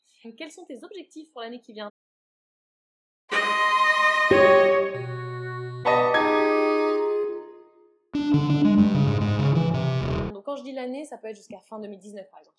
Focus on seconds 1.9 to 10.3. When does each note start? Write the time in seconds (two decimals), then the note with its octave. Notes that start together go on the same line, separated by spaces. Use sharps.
3.31 D#5 C6
4.31 G4 C#5
4.95 B2 F#4
5.85 B3 G4 D#5 A5 B5
6.14 D#4 F4 G#4 G#6
8.15 D4
8.34 D3
8.50 D4
8.65 G#3
8.77 G2
8.94 C#3
9.07 G#2
9.21 G#2
9.39 C#3
9.55 E3
9.74 C3
10.01 D#1